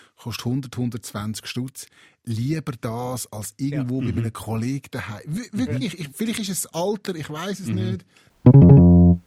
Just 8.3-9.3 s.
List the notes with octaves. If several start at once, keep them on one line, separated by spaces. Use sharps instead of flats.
B2
C#3
F2
C#3
F2